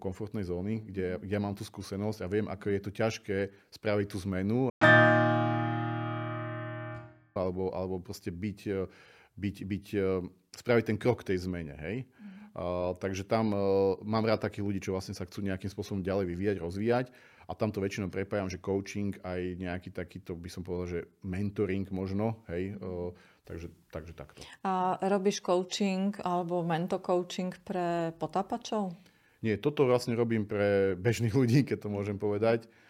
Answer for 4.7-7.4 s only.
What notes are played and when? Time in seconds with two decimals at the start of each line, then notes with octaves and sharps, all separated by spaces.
4.81 A#2 D#3 D#5 G6 A6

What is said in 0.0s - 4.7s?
komfortnej zóny, kde ja mám tú skúsenosť a viem, ako je to ťažké spraviť tú zmenu